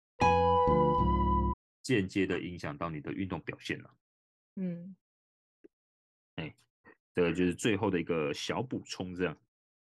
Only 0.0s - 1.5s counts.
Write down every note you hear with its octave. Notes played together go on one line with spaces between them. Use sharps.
F2 B4 G#5 B5
D2 F3
C2 G#2 F3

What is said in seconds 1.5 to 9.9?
间接的影响到你的运动表现了。嗯，哎，这个就是最后的一个小补充，这样。